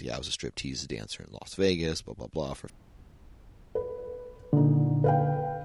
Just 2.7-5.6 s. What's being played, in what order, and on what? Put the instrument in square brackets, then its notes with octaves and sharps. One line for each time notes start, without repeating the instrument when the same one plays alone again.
[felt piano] B4
[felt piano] A#2 D#4 [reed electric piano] D3
[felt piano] B4 F5 G5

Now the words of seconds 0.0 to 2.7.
"Yeah, I was a strip tease dancer in Las Vegas, blah blah blah, for a